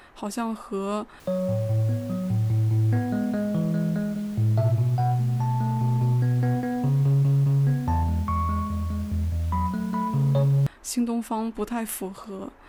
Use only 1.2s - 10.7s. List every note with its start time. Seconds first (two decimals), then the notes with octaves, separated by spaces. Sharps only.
1.27 F#3 C#5
1.48 A2
1.69 A2
1.89 B3
2.10 F#3
2.30 A2
2.50 A2
2.71 A2
2.93 B3
3.12 G#3
3.33 G#3
3.55 E3
3.74 G#3
3.96 G#3
4.16 G#3
4.37 A2
4.58 B2 E5
4.78 B2
4.98 B2 F#5
5.19 A3
5.40 B2 A5
5.61 A3
5.81 B2
6.02 B2
6.22 B3
6.43 B3
6.63 B3
6.84 C#3
7.05 C#3
7.25 C#3
7.46 C#3
7.67 B3
7.87 E2 A5
8.09 G#3
8.28 E2 C#6
8.49 G#3
8.70 E2
8.91 G#3
9.11 E2
9.32 E2
9.52 F#3 B5
9.74 A3
9.93 A3 B5
10.14 C#3
10.35 C#3 C#5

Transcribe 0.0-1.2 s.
好像和